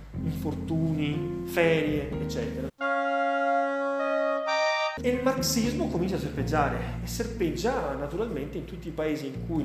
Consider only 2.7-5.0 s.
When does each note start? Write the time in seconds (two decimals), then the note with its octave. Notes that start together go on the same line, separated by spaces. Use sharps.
2.81 C#4 F5
3.99 D#5
4.47 G5 A#5 D6